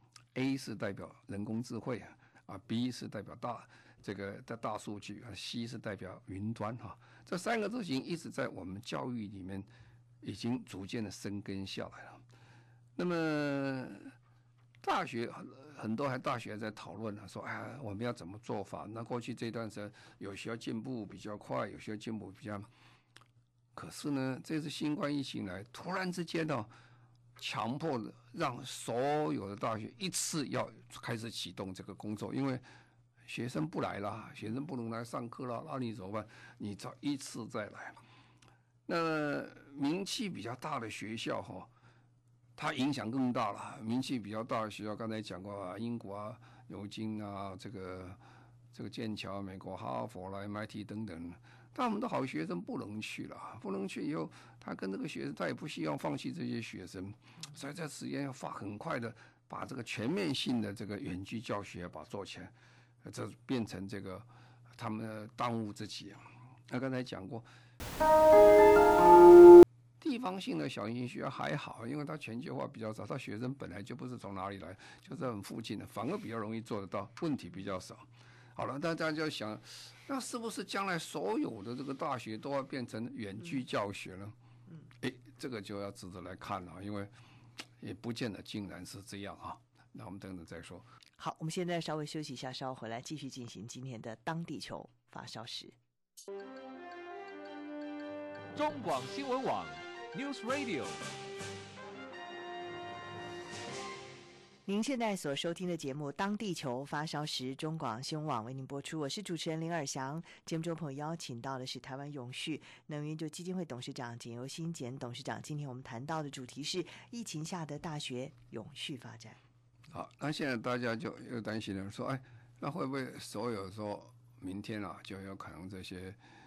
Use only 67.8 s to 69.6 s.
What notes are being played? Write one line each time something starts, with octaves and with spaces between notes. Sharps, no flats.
D#4
G#4
A5
F5
F3